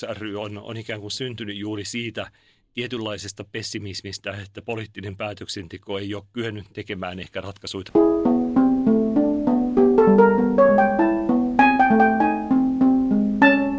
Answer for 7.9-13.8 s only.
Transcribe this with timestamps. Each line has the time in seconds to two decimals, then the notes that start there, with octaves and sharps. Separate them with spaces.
7.95 E4 G#4
8.25 B3
8.56 C4
8.87 A3
9.16 D4
9.47 B3
9.77 B3 G4
9.98 A4
10.07 G3
10.18 A#4
10.38 B3
10.58 C#5
10.69 G#3
10.78 G5
10.99 E4 A5
11.29 B3
11.59 C4 G#5
11.80 G5
11.90 A3
12.00 G5
12.20 D#4 G#5
12.51 C4
12.81 C4
13.11 G#3
13.42 C#4 A5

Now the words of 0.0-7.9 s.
ry on, on ikään kuin syntynyt juuri siitä, tietynlaisesta pessimismistä, että poliittinen päätöksenteko ei ole kyennyt tekemään ehkä ratkaisuja